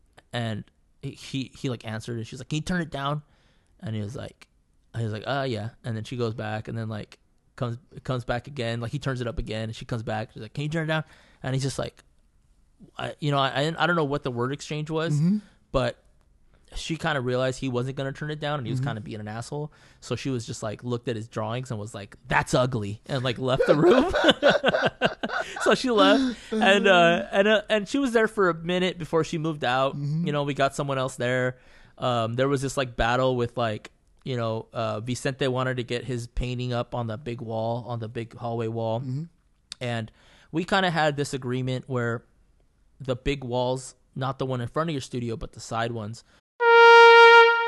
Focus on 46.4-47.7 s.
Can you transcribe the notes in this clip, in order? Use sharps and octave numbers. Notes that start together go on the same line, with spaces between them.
A#4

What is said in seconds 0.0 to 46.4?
and he he like answered and she's like, "Can you turn it down?" And he was like, he was like, "Uh, yeah." And then she goes back and then like comes comes back again, like he turns it up again, and she comes back. She's like, "Can you turn it down?" And he's just like, I, you know, I I I don't know what the word exchange was, but she kind of realized he wasn't gonna turn it down, and he was Mhm. kind of being an asshole. So she was just like looked at his drawings and was like, "That's ugly," and like left the room. so she left, and uh, and uh, and she was there for a minute before she moved out. You know, we got someone else there. Um, there was this like battle with like you know uh, Vicente wanted to get his painting up on the big wall on the big hallway wall, and we kind of had this agreement where the big walls, not the one in front of your studio, but the side ones,